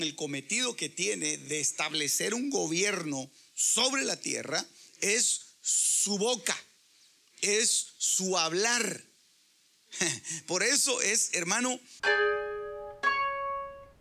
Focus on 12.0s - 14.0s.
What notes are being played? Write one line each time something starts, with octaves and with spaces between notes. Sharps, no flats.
G#4 D5 G#5 G6
C#5 C#6